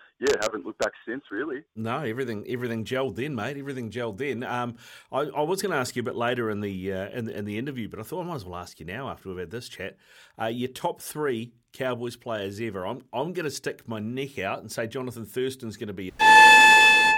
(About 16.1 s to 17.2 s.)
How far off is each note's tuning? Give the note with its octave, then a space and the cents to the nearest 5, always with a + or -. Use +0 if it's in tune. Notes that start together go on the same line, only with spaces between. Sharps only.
A5 -20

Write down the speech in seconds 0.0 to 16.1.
yeah, haven't looked back since. Really, no, everything everything gelled then, mate. Everything gelled then. Um, I, I, was going to ask you a bit later in the, uh, in the, in the interview, but I thought I might as well ask you now after we've had this chat. Uh, your top three Cowboys players ever. I'm I'm going to stick my neck out and say Jonathan Thurston's going to be